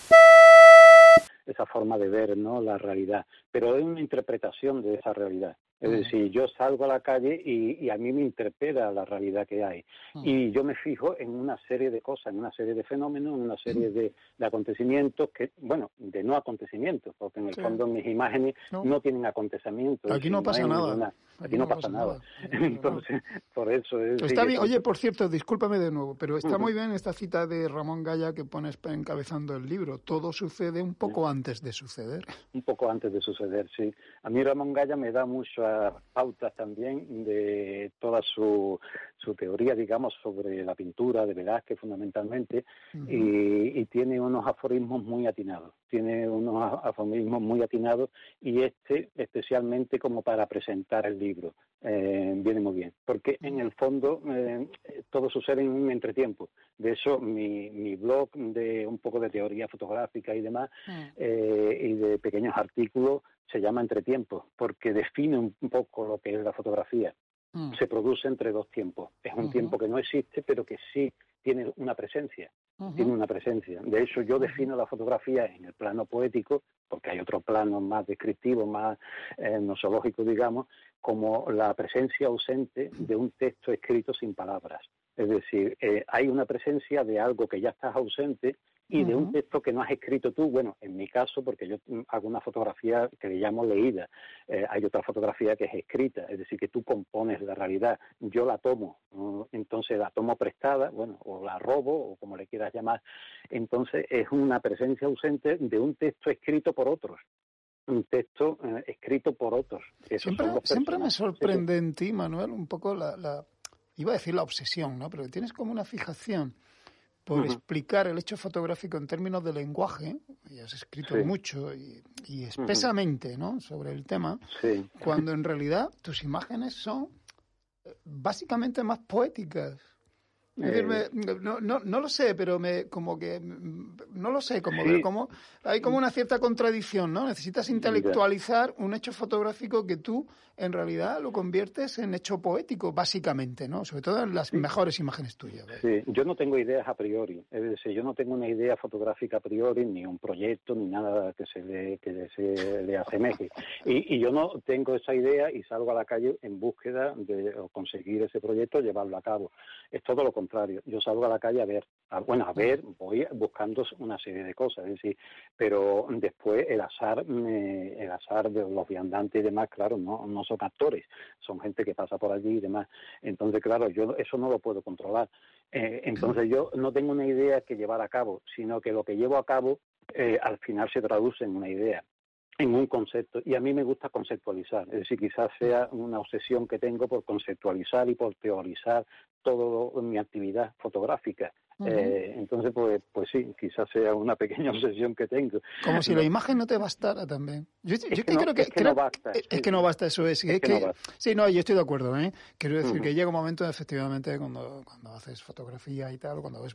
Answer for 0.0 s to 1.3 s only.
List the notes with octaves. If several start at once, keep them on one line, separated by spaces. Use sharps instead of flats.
E5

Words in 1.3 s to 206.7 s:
esa forma de ver ¿no? la realidad. Pero es una interpretación de esa realidad. Es decir, yo salgo a la calle y, a mí me interpela la realidad que hay. Y yo me fijo en una serie de cosas, en una serie de fenómenos, en una serie de, acontecimientos que, bueno, de no acontecimientos, porque en el fondo mis imágenes no, tienen acontecimientos. Aquí no pasa nada. Aquí, no, pasa, nada. Entonces, por eso es. Está bien. Oye, por cierto, discúlpame de nuevo, pero está muy bien esta cita de Ramón Gaya que pones encabezando el libro. Todo sucede un poco antes de suceder. Un poco antes de suceder, sí. A mí Ramón Gaya me da muchas pautas también de toda su, su teoría, digamos, sobre la pintura de Velázquez fundamentalmente, y, y tiene unos aforismos muy atinados tiene unos aforismos muy atinados y este especialmente como para presentar el libro. Eh, viene muy bien porque en el fondo eh, todo sucede en un entretiempo. De eso mi, mi blog de un poco de teoría fotográfica y demás mm. eh, y de pequeños artículos se llama entretiempo porque define un poco lo que es la fotografía mm. se produce entre dos tiempos es un tiempo que no existe pero que sí tiene una presencia tiene una presencia. De hecho, yo defino la fotografía en el plano poético, porque hay otro plano más descriptivo, más eh, nosológico, digamos, como la presencia ausente de un texto escrito sin palabras. Es decir, eh, hay una presencia de algo que ya está ausente y de un texto que no has escrito tú, bueno, en mi caso, porque yo hago una fotografía que le llamo leída, eh, hay otra fotografía que es escrita, es decir, que tú compones la realidad, yo la tomo, entonces la tomo prestada, bueno, o la robo, o como le quieras llamar, entonces es una presencia ausente de un texto escrito por otros un texto eh, escrito por otros. Siempre, siempre me sorprende en ti, Manuel, un poco la, la, iba a decir la obsesión, ¿no? Pero tienes como una fijación por explicar el hecho fotográfico en términos de lenguaje, y has escrito mucho y, espesamente ¿no? sobre el tema, cuando en realidad tus imágenes son eh, básicamente más poéticas. Eh, no, no, no, lo sé, pero me como que no lo sé, como que como hay como una cierta contradicción, ¿no? Necesitas intelectualizar un hecho fotográfico que tú en realidad lo conviertes en hecho poético, básicamente, ¿no? Sobre todo en las mejores imágenes tuyas. Sí, yo no tengo ideas a priori, es decir, yo no tengo una idea fotográfica a priori, ni un proyecto, ni nada que se le, que se le asemeje. Y, y yo no tengo esa idea y salgo a la calle en búsqueda de conseguir ese proyecto, llevarlo a cabo. Es todo lo contrario contrario, yo salgo a la calle a ver, bueno, a ver, voy buscando una serie de cosas, es decir, pero después el azar, el azar de los viandantes y demás, claro, no, no son actores, son gente que pasa por allí y demás. Entonces, claro, yo eso no lo puedo controlar. Eh, entonces yo no tengo una idea que llevar a cabo, sino que lo que llevo a cabo eh, al final se traduce en una idea en un concepto. Y a mí me gusta conceptualizar, es decir, quizás sea una obsesión que tengo por conceptualizar y por teorizar toda mi actividad fotográfica. eh, entonces, pues, pues sí, quizás sea una pequeña obsesión que tengo. Como si la imagen no te bastara también. Yo, yo que creo que, es que no basta. Es, que no basta, eso es. es, que, Sí, no, yo estoy de acuerdo. ¿eh? Quiero decir que llega un momento, efectivamente, cuando, cuando haces fotografía y tal, cuando ves